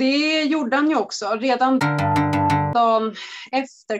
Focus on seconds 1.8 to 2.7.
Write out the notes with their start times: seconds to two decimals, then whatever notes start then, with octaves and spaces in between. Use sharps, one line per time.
1.81 D3 A#4
1.98 G2
2.16 D3
2.33 G2
2.50 D3